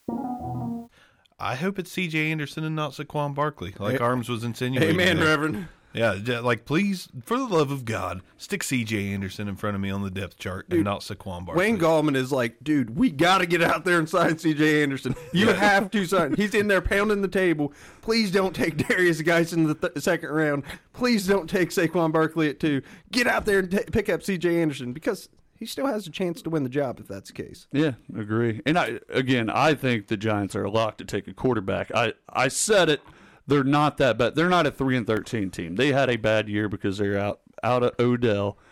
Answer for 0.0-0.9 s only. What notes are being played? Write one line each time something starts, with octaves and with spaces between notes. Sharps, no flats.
A#3
C#4
B3
E2 B2 B3
B3
A#3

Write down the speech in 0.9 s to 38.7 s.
I hope it's C.J. Anderson and not Saquon Barkley, like Hey- Arms was insinuating. Amen, there. Reverend. Yeah, like please, for the love of God, stick C.J. Anderson in front of me on the depth chart and not Saquon Barkley. Wayne Gallman is like, dude, we got to get out there and sign C.J. Anderson. You have to sign. He's in there pounding the table. Please don't take Derrius Guice in the th- second round. Please don't take Saquon Barkley at two. Get out there and ta pick up C.J. Anderson because he still has a chance to win the job if that's the case. Yeah, agree. And I again, I think the Giants are locked to take a quarterback. I I said it. They're not that bad. They're not a three and thirteen team. They had a bad year because they're out out of Odell.